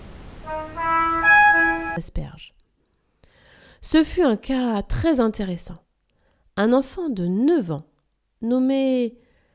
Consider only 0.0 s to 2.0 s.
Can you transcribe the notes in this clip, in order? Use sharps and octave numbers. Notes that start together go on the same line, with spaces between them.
D#4
E4
G#5
E4